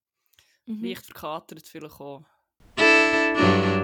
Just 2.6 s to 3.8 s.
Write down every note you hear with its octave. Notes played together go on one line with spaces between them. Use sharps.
D4 E4 A4
G2 F#3 D4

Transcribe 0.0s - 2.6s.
Mhm. Leicht verkatert vielleicht auch.